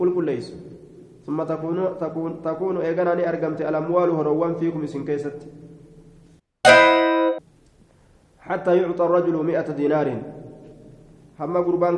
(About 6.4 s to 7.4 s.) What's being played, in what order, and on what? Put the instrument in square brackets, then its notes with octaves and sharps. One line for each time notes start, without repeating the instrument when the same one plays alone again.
[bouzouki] E4 C5 D#5 F#5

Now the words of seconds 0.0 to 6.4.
كل كل ليس. ثم تكون تكون تكون إيغاناني أرقمت الأموال هروان فيكم إسن كيست.